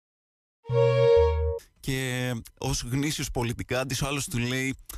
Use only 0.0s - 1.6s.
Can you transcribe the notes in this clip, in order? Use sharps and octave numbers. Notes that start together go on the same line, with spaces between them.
B2 A#4 C#5
D#2